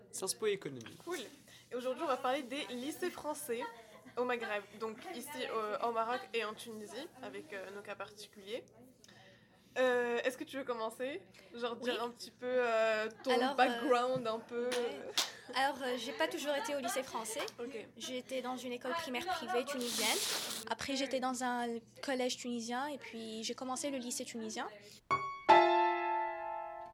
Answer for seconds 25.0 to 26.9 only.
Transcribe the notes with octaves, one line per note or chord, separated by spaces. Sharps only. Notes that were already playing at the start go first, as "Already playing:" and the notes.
C#6
F4 E5 G#5 A5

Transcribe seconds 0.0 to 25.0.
Sciences Po et économie. Cool. Et aujourd'hui, on va parler des lycées français au Maghreb. Donc ici au Maroc et en Tunisie, avec euh, nos cas particuliers. Euh, Est-ce que tu veux commencer? Genre dire un petit peu euh, ton Alors, euh, background, un peu. Alors, j'ai pas toujours été au lycée français. J'étais dans une école primaire privée tunisienne. Après, j'étais dans un collège tunisien et puis j'ai commencé le lycée tunisien.